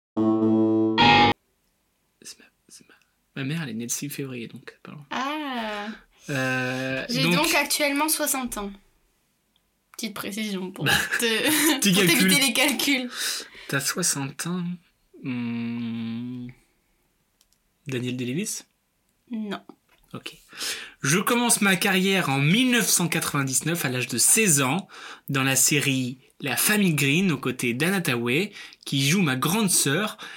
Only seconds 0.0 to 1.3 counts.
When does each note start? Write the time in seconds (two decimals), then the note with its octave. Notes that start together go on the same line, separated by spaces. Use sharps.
0.17 A2
0.41 A2
0.99 G1 A#4 G#5